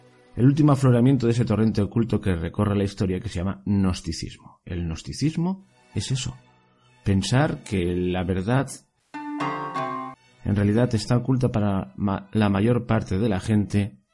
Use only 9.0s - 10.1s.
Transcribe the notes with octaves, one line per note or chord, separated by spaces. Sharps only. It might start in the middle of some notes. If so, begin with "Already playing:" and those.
D4
D3 F3 C#4 G4 C5 A#5
C3 D#3 C4 F#4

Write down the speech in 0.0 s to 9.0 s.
el último afloramiento de ese torrente oculto que recorre la historia que se llama gnosticismo. El gnosticismo es eso, pensar que la verdad